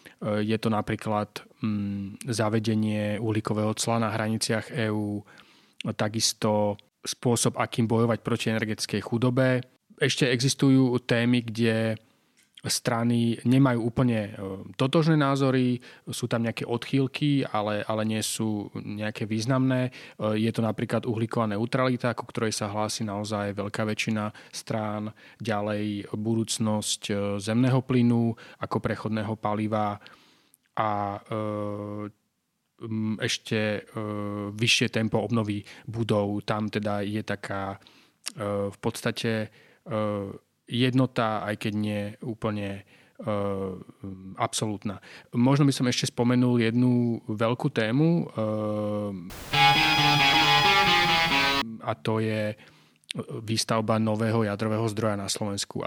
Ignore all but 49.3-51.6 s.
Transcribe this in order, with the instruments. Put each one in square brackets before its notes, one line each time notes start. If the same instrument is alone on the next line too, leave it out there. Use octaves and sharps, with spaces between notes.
[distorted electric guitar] D3 [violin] G#5
[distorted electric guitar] D#3
D3
C#3
D#3
D3
G3
F3
E3
C#3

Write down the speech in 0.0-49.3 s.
Uh, je to napríklad um, zavedenie uhlíkového cla na hraniciach EÚ, takisto spôsob, akým bojovať proti energetickej chudobe. Ešte existujú témy, kde strany nemajú úplne totožné názory, sú tam nejaké odchýlky, ale, ale nie sú nejaké významné. Je to napríklad uhlíková neutralita, ku ktorej sa hlási naozaj veľká väčšina strán. Ďalej budúcnosť zemného plynu ako prechodného paliva a ešte vyššie tempo obnovy budov. Tam teda je taká v podstate jednota, aj keď nie úplne uh, absolútna. Možno by som ešte spomenul jednu veľkú tému uh,